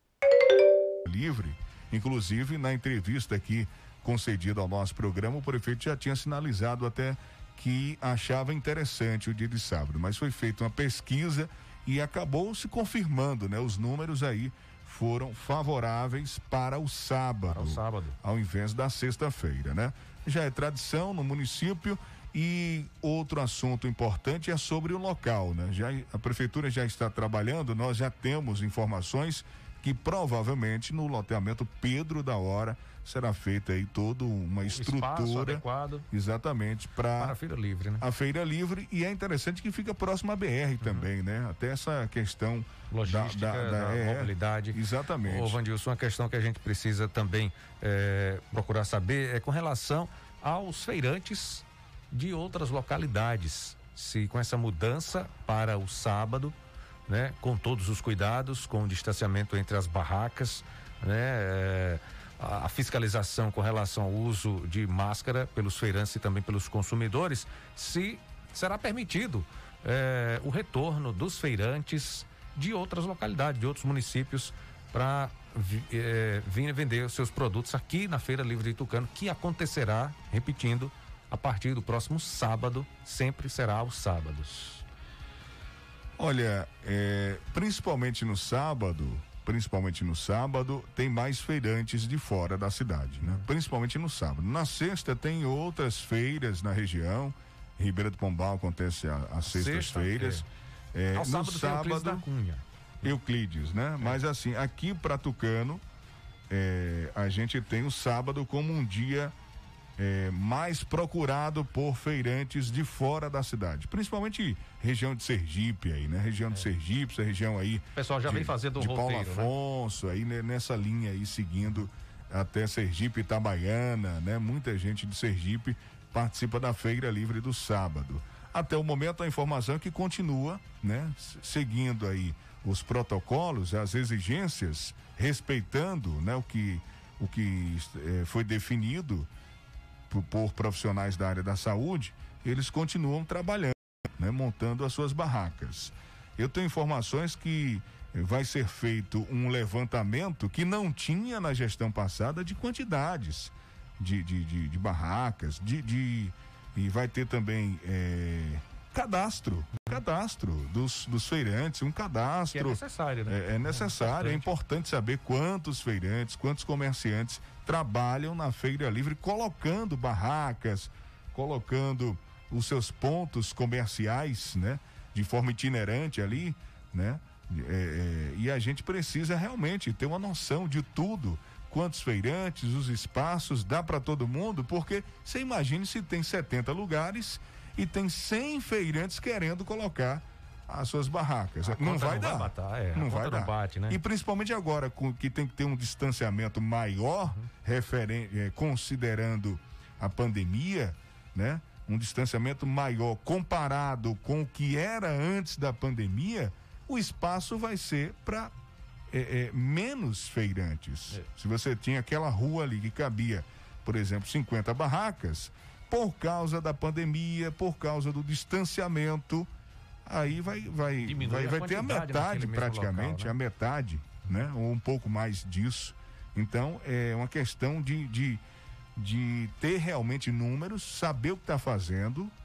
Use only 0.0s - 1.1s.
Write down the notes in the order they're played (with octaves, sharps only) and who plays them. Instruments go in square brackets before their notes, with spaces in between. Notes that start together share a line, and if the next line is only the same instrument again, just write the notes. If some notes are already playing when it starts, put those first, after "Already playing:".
[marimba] C#5
B4
C5
G4
D5